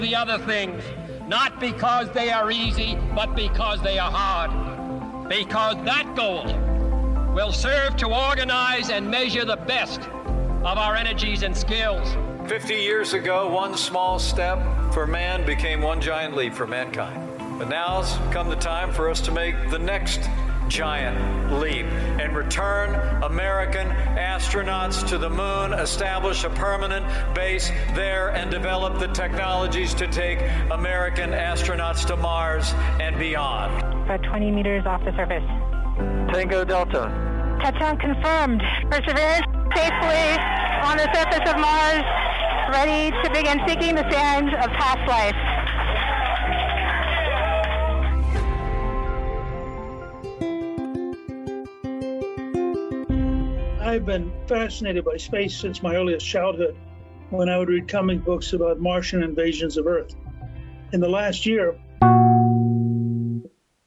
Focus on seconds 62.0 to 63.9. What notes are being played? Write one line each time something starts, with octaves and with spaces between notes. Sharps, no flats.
A#2 F#4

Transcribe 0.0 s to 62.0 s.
the other things, not because they are easy, but because they are hard. Because that goal will serve to organize and measure the best of our energies and skills. 50 years ago, one small step for man became one giant leap for mankind. But now's come the time for us to make the next giant leap and return American astronauts to the moon, establish a permanent base there, and develop the technologies to take American astronauts to Mars and beyond. About 20 meters off the surface. Tango Delta. Touchdown confirmed. Perseverance safely on the surface of Mars, ready to begin seeking the sands of past life. I've been fascinated by space since my earliest childhood when I would read comic books about Martian invasions of Earth. In the last year,